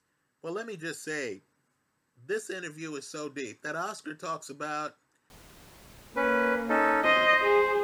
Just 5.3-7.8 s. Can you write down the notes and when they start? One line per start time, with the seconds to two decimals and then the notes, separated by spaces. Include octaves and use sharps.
6.16 A#3 C#4 B4
6.69 C#4 D#4 A4
7.05 C5 D#5
7.44 G#4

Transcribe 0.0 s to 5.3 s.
Well, let me just say, this interview is so deep that Oscar talks about